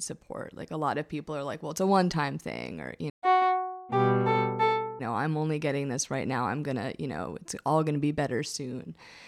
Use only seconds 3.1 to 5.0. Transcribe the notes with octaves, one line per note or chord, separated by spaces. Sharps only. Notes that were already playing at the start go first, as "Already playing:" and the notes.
F#4
B2 G3 G4
A4
A4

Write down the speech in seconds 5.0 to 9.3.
know, I'm only getting this right now. I'm going to, you know, it's all going to be better soon.